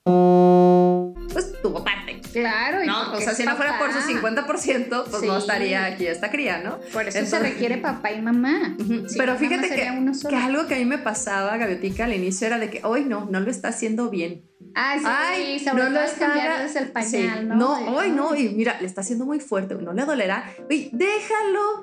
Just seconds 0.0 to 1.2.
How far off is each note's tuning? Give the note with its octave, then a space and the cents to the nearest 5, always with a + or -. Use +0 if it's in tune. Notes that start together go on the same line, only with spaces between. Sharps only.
F3 +45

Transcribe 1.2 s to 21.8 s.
pues, tuvo parte. Claro. y ¿No? O porque sea, si no fuera por su 50%, pues no estaría aquí esta cría, ¿no? Por eso se Entonces- requiere papá y mamá. Pero fíjate que, que algo que a mí me pasaba, Gaviotica, al inicio era de que, hoy no, no lo está haciendo bien. Ah, sí, Ay, sobre no todo es cambiarles el pañal, Sí. ¿no? No, hoy no, y mira, le está haciendo muy fuerte, no le dolerá. Uy, déjalo.